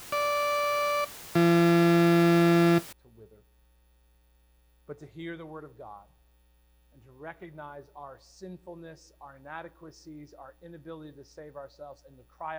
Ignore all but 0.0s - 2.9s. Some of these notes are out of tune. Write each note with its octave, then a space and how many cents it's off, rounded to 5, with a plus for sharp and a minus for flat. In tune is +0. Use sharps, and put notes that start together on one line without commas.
D5 -10
F3 -45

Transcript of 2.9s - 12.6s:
to wither, but to hear the word of God and to recognize our sinfulness, our inadequacies, our inability to save ourselves, and to cry